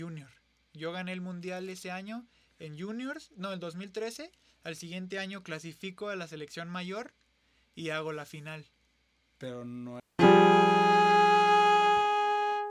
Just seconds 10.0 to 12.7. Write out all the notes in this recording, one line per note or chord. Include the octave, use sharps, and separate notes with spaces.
F3 G3 G#4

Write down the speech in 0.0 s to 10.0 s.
junior. Yo gané el mundial ese año en juniors, no, en 2013. Al siguiente año clasifico a la selección mayor y hago la final. Pero no